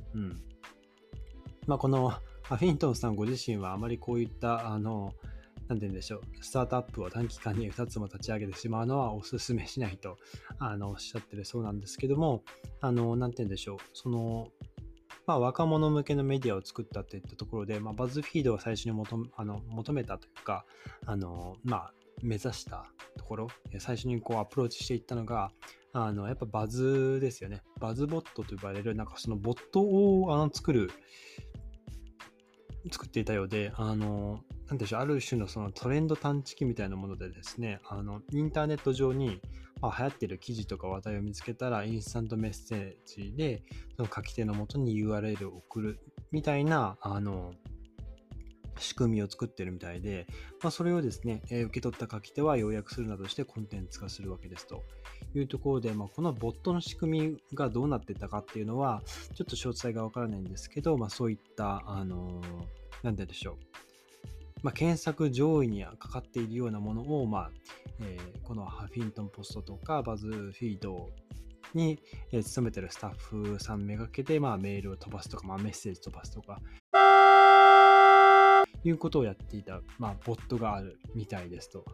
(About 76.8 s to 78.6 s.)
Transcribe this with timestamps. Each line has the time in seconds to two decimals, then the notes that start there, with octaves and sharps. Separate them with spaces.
76.94 G4 E5 F5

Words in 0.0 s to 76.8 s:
うん。まあ、この、ハフィントンさんご自身はあまりこういった、あの、なんて言うんでしょう、スタートアップを短期間に2つも立ち上げてしまうのはお勧めしないと、あの、おっしゃってるそうなんですけども、あの、なんて言うんでしょう、その、まあ、若者向けのメディアを作ったといったところで、まあ、バズフィードを最初に求あの求めたというか、あの、まあ、目指したところ、最初にこうアプローチしていったのが、あの、やっぱバズですよね。バズボットと呼ばれる、なんかそのボットをあの作る、作っていたようで、あの、なんでしょう、ある種のそのトレンド探知機みたいなものでですね、あの、インターネット上に、まあ、流行ってる記事とか話題を見つけたら、インスタントメッセージで、その書き手のもとに URL を送るみたいな、あの、仕組みを作ってるみたいで、まあ、それをですね、えー、受け取った書き手は要約するなどしてコンテンツ化するわけですというところで、まあ、このボットの仕組みがどうなってたかっていうのは、ちょっと詳細がわからないんですけど、まあ、そういった、あのー、なんででしょう。まあ、検索上位にかかっているようなものを、まあえー、このハフィントンポストとかバズフィードに、勤めてるスタッフさんめがけて、まあ、メールを飛ばすとか、まあ、メッセージ飛ばすとか、